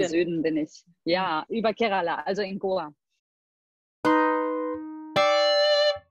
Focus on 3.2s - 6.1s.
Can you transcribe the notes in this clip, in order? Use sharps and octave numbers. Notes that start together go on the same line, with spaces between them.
D#4 B4 C6
D5 G5 C#6 E6 C7